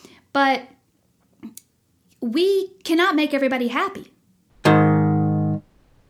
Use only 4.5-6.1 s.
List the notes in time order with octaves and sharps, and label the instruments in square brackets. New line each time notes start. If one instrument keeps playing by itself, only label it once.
[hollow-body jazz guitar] G#2 D#3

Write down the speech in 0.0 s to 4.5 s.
but we cannot make everybody happy.